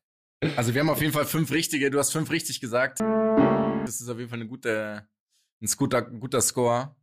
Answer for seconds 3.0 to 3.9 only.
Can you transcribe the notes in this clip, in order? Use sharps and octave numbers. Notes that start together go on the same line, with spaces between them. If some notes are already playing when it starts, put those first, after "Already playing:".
Already playing: C#2 A3
C#2 C#3 G3 A#3 C#4